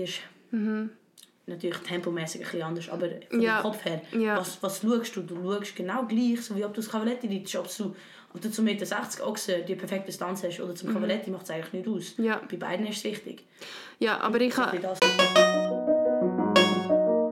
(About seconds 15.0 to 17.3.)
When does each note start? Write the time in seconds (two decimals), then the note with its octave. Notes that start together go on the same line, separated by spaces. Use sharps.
15.02 F#3 B4
15.19 F#3 C#5
15.36 F#3 D#5
15.53 D#4
15.70 B3
15.87 D#4
16.05 B3
16.21 F#3
16.38 G#2
16.56 F#3 C#5
16.72 F#3
16.89 D#4
17.06 A#3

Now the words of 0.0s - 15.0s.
ist. Natürlich tempomäßig ein bisschen anders, aber vom Mhm. Ja. Kopf her. Ja. Was, was schaust du? Du schaust genau gleich, so wie ob du das Cavaletti reitest. Ob du, ob du zum 1,60 Meter Ochsen die perfekte Distanz hast oder zum Cavaletti, macht es eigentlich nicht aus. Mhm. Ja. Bei beiden ist es wichtig. ja aber ich habe